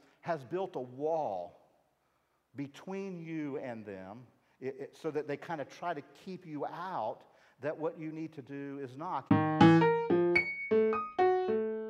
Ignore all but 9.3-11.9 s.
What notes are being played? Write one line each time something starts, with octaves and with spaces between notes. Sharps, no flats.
D#3
E3
A#4
F3
C#7
A3
D#6
F#4
A3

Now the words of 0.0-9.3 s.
has built a wall between you and them, it, it, so that they kind of try to keep you out, that what you need to do is knock.